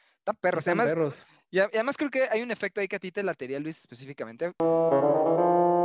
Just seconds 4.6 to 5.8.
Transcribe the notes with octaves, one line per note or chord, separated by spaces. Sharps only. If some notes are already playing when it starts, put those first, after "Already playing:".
Already playing: E3
C#3
D3
D#3
E3
F3